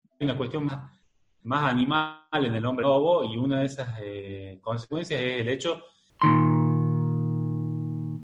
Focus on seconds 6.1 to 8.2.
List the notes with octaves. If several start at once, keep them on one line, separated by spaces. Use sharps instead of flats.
A#2 D#3 C6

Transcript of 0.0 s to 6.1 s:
una cuestión más, más animal en el hombre lobo y una de esas eh, consecuencias es el hecho